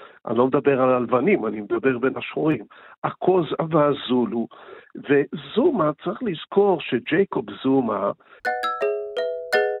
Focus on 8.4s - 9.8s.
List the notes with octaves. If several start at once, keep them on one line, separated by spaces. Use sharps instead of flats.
B4 D#5 F#5 F#6 A6
E6 G#6
G#4 C#5 E5
B4 E5
G#4 B4 D#5 F#5 F#6 A6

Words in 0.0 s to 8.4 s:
אני לא מדבר על הלבנים, אני מדבר בין השחורים. הקוז והזולו. וזומה, צריך לזכור שג'ייקוב זומה